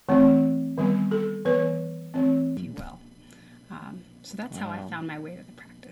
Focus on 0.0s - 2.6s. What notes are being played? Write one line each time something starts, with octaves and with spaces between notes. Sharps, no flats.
E3 A3 C4
D#3 G3 B3
A4
E3 B3 B4
E3 A3 C4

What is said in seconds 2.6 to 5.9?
you will. Um, so that's wow. how I found my way to the practice.